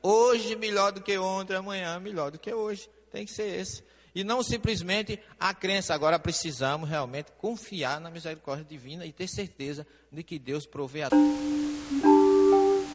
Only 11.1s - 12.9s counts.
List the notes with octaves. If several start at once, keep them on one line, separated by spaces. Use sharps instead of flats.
D4 C5 A#5
C#4
D4 F4 G4 A5
G5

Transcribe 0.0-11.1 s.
Hoje melhor do que ontem, amanhã melhor do que hoje. Tem que ser esse. E não simplesmente a crença. Agora precisamos realmente confiar na misericórdia divina e ter certeza de que Deus provê a